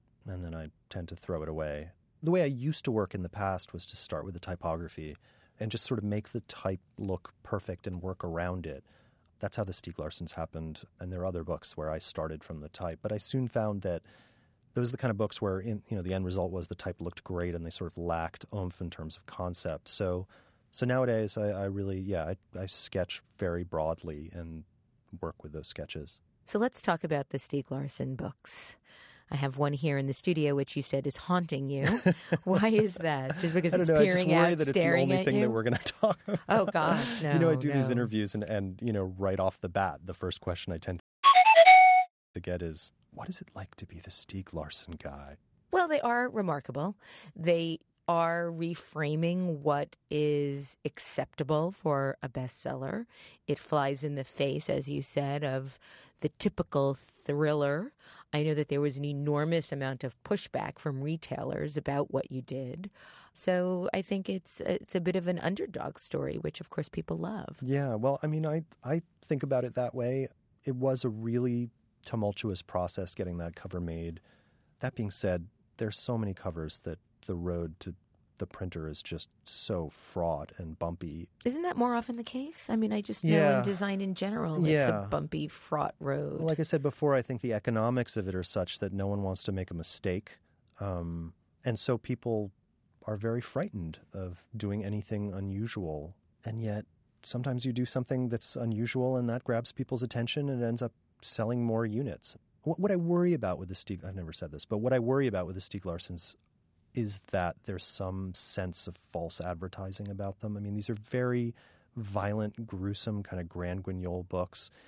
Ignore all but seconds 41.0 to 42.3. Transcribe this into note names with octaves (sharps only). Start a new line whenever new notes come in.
C#6
F#5
A5
E5
F#5